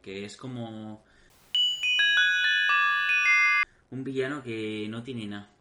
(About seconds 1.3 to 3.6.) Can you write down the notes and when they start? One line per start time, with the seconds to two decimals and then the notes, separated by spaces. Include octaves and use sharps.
1.55 F#7
1.83 D#7
1.99 G#6
2.17 F#6
2.44 A6
2.69 D6
3.09 D#7
3.26 C7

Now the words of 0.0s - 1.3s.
Que es como